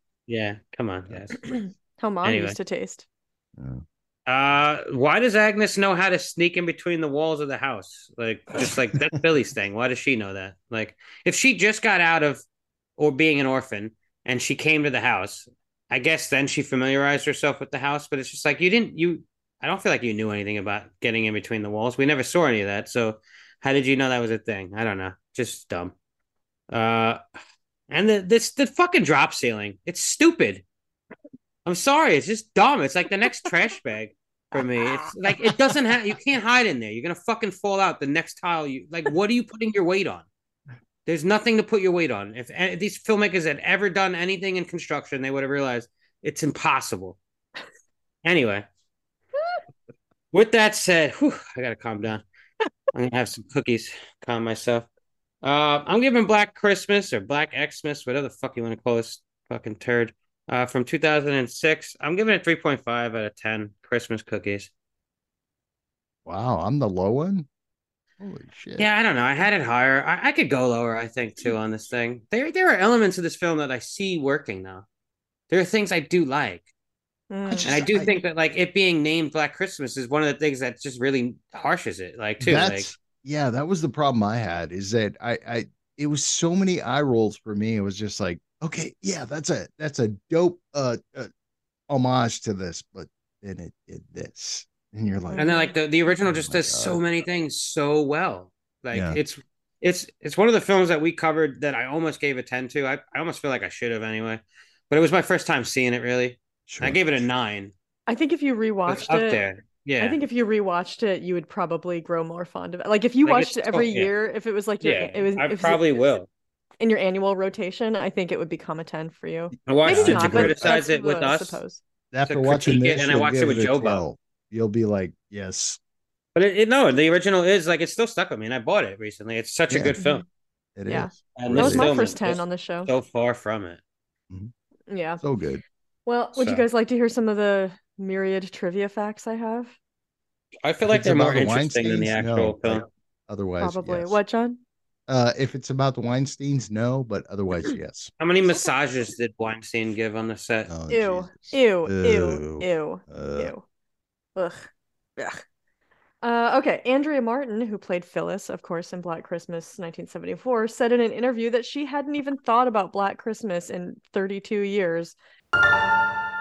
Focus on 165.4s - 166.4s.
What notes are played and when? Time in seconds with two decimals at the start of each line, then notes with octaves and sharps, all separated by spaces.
165.53 F6
165.63 A6
165.73 A5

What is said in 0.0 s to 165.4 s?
Yeah, come on, guys. How mom Anyway. used to taste. Yeah. Uh, why does Agnes know how to sneak in between the walls of the house? Like, just like that's Billy's thing. Why does she know that? Like, if she just got out of or being an orphan and she came to the house, I guess then she familiarized herself with the house. But it's just like you didn't. You, I don't feel like you knew anything about getting in between the walls. We never saw any of that. So, how did you know that was a thing? I don't know. Just dumb. Uh, and the this the fucking drop ceiling. It's stupid. I'm sorry, it's just dumb. It's like the next trash bag for me. It's like it doesn't have you can't hide in there. You're gonna fucking fall out the next tile you like what are you putting your weight on? There's nothing to put your weight on. If, if these filmmakers had ever done anything in construction, they would have realized it's impossible. Anyway, with that said, whew, I gotta calm down. I'm gonna have some cookies, calm myself. Uh, I'm giving Black Christmas or Black Xmas, whatever the fuck you want to call this fucking turd, uh, from 2006. I'm giving it 3.5 out of 10 Christmas cookies. Wow, I'm the low one. Holy shit! Yeah, I don't know. I had it higher. I, I could go lower, I think, too, on this thing. There, there are elements of this film that I see working now. There are things I do like. Mm. just- And I do I- think that, like, it being named Black Christmas is one of the things that just really harshes it, like, too. That's Like, yeah, that was the problem I had. Is that I I it was so many eye rolls for me. It was just like, okay, yeah, that's a that's a dope uh, uh homage to this, but then it did this, and you're like, and then like the, the original Oh just my does so many things so well like Yeah. it's it's it's one of the films that we covered that i almost gave a 10 to i, I almost feel like i should have anyway but it was my first time seeing it really sure. i gave it a 9 I think if you It's rewatched up it, there. Yeah. I think if you rewatched it, you would probably grow more fond of it. Like if you Like, watched it every so- yeah. year, if it was like your, yeah, it was, I if it- probably will. in your annual rotation, I think it would become a ten for you. I watched Maybe it not, to criticize it with us, suppose. After watching critique it, this, and I you'll watched it with a Joe Bob. 12. You'll be like, yes, but it, it- no, the original is like it's still stuck with me, and I bought it recently. It's such a good film, it is. Yeah. and That was my first ten on the show. so far from it. Mm-hmm. Yeah. So good. Well, would you guys like to hear some of the myriad trivia facts I have? I feel like it's they're more the interesting than the actual no, film. Otherwise, Probably. yes. What, John? Uh, if it's about the Weinsteins, no, but otherwise, yes. How many massages did Weinstein give on the set? Oh, Ew. Jesus. Ew. Ew. Ew. Ew. Uh, Ew. Ugh. Ugh. Uh, okay, Andrea Martin, who played Phyllis, of course, in Black Christmas 1974, said in an interview that she hadn't even thought about Black Christmas in 32 years